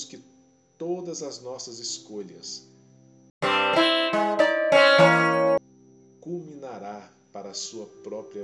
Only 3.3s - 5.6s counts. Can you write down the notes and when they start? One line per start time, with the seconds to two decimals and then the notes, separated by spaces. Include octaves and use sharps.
3.42 G2 G3 C4
3.73 C4 E4
4.13 G#3
4.39 D#4 D5
4.72 C4 C#4
4.98 E3 A#3 C#4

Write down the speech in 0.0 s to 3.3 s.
que todas as nossas escolhas